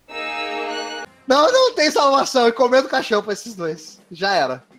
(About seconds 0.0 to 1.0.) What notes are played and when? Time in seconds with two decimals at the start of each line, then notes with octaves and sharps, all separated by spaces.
0.10 A#3 D#4 G#4 E6
0.69 F#6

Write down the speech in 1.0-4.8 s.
Não, não tem salvação. E comendo caixão pra esses dois. Já era.